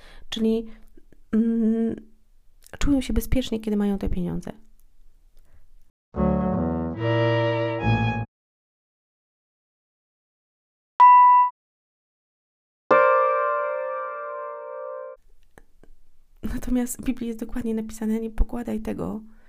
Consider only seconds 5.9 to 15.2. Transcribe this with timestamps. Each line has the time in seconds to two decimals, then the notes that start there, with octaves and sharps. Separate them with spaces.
6.14 D2 F#3
6.52 E2
6.97 A#2 E4 A#4 D5
7.80 A1 A#2 G#5
11.00 B5
12.91 A#4 C5 D5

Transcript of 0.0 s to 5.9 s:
Czyli mm, czują się bezpiecznie, kiedy mają te pieniądze.